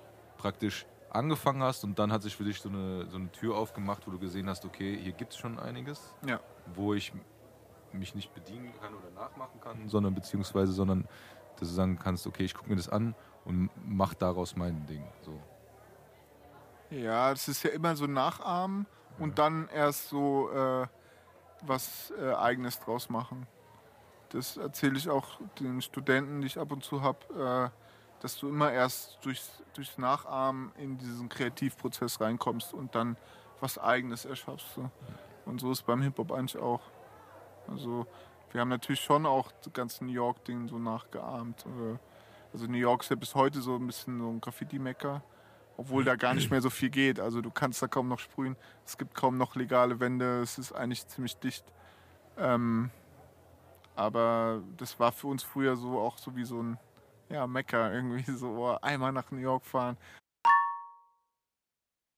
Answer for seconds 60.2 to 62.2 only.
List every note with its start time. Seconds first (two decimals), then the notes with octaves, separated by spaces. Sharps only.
60.45 A#5 C#6 A6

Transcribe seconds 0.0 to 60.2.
praktisch angefangen hast und dann hat sich für dich so eine, so eine Tür aufgemacht, wo du gesehen hast, okay, hier gibt es schon einiges ja. wo ich mich nicht bedienen kann oder nachmachen kann, sondern beziehungsweise, sondern dass du sagen kannst, okay, ich gucke mir das an und mach daraus mein Ding. So. Ja, das ist ja immer so Nachahmen und dann erst so äh, was äh, Eigenes draus machen. das erzähle ich auch den Studenten, die ich ab und zu habe, äh, dass du immer erst durchs, durchs Nachahmen in diesen Kreativprozess reinkommst und dann was Eigenes erschaffst. So. Und so ist beim Hip-Hop eigentlich auch. Also wir haben natürlich schon auch das ganze New York-Ding so nachgeahmt. Äh, Also New York ist ja bis heute so ein bisschen so ein Graffiti-Mecker, obwohl da gar nicht mehr so viel geht. Also du kannst da kaum noch sprühen. Es gibt kaum noch legale Wände. Es ist eigentlich ziemlich dicht. Ähm, aber das war für uns früher so auch so wie so ein ja, Mecker irgendwie so oh, einmal nach New York fahren,